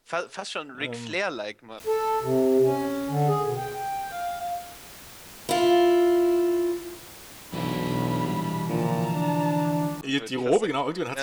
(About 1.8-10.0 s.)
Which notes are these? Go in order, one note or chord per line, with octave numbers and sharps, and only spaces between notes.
A4
C3
C#4
D3
G#4
B2
G5
F5
E4 F4
B1 E3 D4 E4 F#4 B5
A#2 G3
A#2 D3 F3 A5 A#5
D4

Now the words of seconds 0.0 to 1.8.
Fast schon Ric ähm, Flair-like mal.